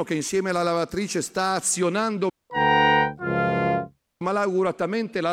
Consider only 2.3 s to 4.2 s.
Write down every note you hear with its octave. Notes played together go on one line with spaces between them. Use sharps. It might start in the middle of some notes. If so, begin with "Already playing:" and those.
D2 D3 B4 F#5 G5 A#5
C#2 F#2 F3 F4 F5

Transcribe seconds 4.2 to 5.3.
malauguratamente la